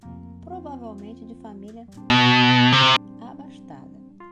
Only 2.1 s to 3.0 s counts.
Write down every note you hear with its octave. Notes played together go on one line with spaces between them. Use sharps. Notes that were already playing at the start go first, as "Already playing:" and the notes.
Already playing: B2
C3